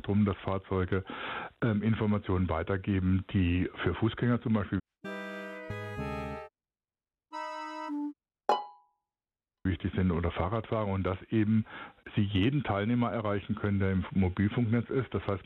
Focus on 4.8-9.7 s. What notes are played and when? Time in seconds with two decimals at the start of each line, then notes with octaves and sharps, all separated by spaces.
5.04 G3 D#4 E4 G4 B4
5.70 G#2 G#4
5.97 D2 C3 G#3 C#4 G4 A4 D#5
7.33 D#4 B5 E6
7.88 D4
8.49 G#5 B5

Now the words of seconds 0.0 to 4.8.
darum, dass Fahrzeuge ähm, Informationen weitergeben, die für Fußgänger zum Beispiel